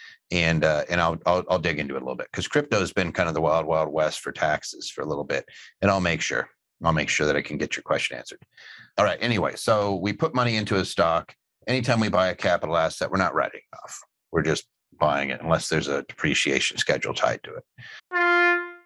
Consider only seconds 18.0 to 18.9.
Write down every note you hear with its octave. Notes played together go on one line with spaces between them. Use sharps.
F4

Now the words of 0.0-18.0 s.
And uh, and I'll, I'll I'll dig into it a little bit because crypto has been kind of the wild wild west for taxes for a little bit, and I'll make sure I'll make sure that I can get your question answered. All right. Anyway, so we put money into a stock. Anytime we buy a capital asset, we're not writing off. We're just buying it unless there's a depreciation schedule tied to it